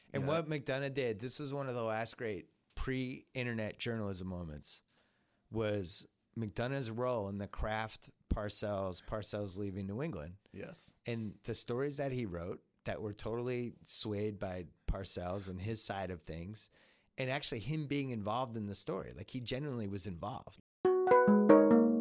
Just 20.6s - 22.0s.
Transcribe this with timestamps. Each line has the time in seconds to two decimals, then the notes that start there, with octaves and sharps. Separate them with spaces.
20.85 F#4
21.07 B4 F#5
21.28 G#3
21.49 D#4 A#4 C#5
21.71 A#3